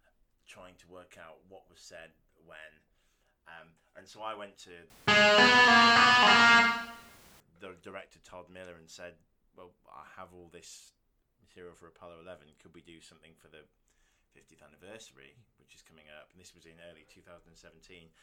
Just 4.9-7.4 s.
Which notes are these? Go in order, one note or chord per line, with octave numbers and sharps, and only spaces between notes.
G#3
B3
A#3
B3
G#3
A#3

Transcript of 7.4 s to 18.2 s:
the director, Todd Miller, and said, Well, I have all this material for Apollo 11. Could we do something for the 50th anniversary, which is coming up, and this was in early 2017.